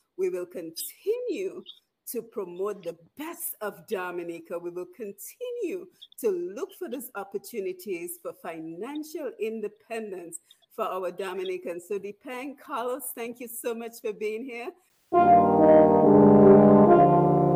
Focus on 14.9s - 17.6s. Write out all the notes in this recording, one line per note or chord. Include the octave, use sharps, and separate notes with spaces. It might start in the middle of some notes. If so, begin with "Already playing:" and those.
G2 D#3 A#3 F4
D#4
G2 D3 G#3
G4
D#2 D3 F3 F4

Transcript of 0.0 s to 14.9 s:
we will continue to promote the best of Dominica. We will continue to look for those opportunities for financial independence for our Dominicans. So, Depeng, Carlos, thank you so much for being here